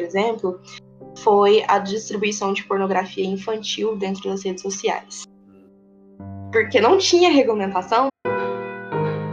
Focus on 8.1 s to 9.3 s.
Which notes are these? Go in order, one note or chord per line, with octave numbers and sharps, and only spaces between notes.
A#2 G3 B4
G#2 D#3 G#3 A#4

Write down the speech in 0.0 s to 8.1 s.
exemplo, foi a distribuição de pornografia infantil dentro das redes sociais porque não tinha regulamentação,